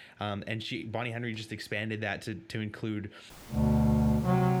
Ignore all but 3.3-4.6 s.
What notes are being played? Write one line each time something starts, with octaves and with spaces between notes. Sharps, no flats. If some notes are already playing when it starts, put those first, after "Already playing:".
D2 B2
C3 F#3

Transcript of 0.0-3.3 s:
um, and she Bonnie Henry just expanded that to to include